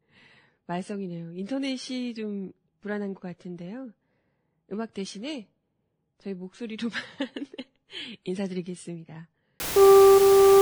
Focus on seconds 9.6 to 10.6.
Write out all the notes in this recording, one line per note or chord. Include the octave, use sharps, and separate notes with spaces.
G4
G4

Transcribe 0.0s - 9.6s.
말썽이네요. 인터넷이 좀 불안한 것 같은데요. 음악 대신에 저희 목소리로만 인사드리겠습니다.